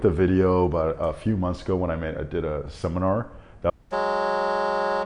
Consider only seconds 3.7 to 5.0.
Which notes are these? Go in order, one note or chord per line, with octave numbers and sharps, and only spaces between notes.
F#3 G#3